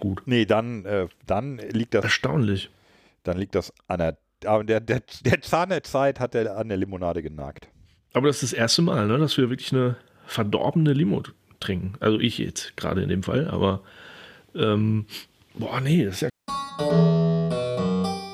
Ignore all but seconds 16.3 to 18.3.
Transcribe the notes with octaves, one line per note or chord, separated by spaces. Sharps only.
C#4
D3
E2
B2
F#2
G4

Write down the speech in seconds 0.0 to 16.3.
gut. Nee, dann, äh, dann liegt das, Erstaunlich. dann liegt das an der, aber der, der, der Zahn der Zeit hat der an der Limonade genagt. Aber das ist das erste Mal, ne, dass wir wirklich eine verdorbene Limo trinken. Also ich jetzt gerade in dem Fall, aber ähm, boah, nee, das ist ja